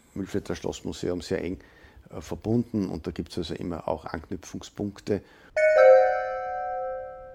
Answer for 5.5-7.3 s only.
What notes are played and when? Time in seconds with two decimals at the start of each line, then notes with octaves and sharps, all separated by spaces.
5.57 D#5 F#6 A6 C#7
5.76 C5 D5 F#5 E6 G6